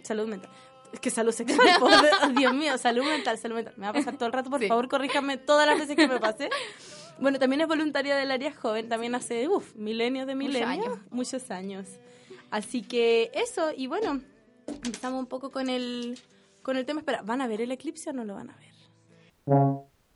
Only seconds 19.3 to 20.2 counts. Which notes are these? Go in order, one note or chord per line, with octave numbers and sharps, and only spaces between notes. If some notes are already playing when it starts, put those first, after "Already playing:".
C#3